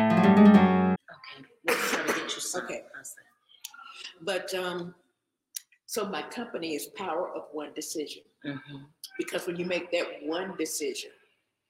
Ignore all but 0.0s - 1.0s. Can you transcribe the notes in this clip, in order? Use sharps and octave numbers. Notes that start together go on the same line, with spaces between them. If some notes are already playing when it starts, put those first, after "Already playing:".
Already playing: A2 A3
F3
F#3
G2 G3
G#3
G3
F#2 F#3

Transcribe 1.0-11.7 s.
Okay. We'll try to get you some. Okay. But um, so my company is Power of One Decision Mhm. because when you make that one decision,